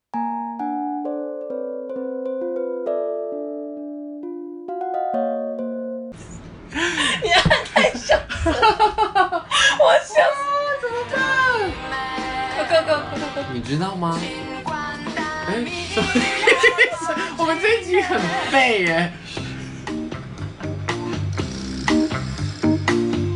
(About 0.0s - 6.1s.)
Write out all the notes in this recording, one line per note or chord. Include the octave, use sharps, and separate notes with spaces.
A#3 G#5 A#5
D4 F#5 G#5
A4 C5 D5
D5
C4 B4 C#5
C5
C4 B4
C5
F4
B4
A4 D5 E5
D4
D4
F4
F#4 F5
F#5
D#5 F5
A#3 C#5 D#5
A#3 C5